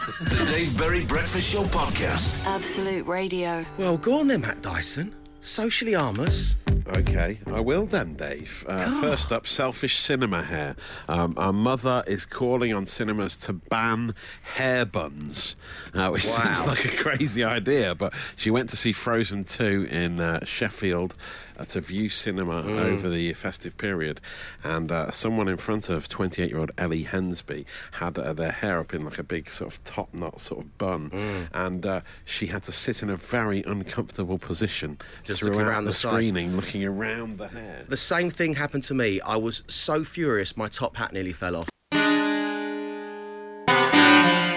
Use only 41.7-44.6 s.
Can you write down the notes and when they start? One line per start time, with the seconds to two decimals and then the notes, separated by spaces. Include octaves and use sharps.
41.92 G#3 D4
43.68 C3 B3
43.93 A2 F#3 D4
44.23 F3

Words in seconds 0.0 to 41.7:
The Dave Berry Breakfast Show Podcast. Absolute Radio. Well, go on then, Matt Dyson. Socially harmless. Okay, I will then, Dave. Uh, first up, selfish cinema hair. Um, our mother is calling on cinemas to ban hair buns, uh, which Wow. seems like a crazy idea. But she went to see Frozen 2 in uh, Sheffield at a Vue Cinema over the festive period, and uh, someone in front of 28 year old Ellie Hensby had uh, their hair up in like a big sort of top knot sort of bun, and uh, she had to sit in a very uncomfortable position Just throughout around the, the screening, looking around the hair. The same thing happened to me. I was so furious, my top hat nearly fell off.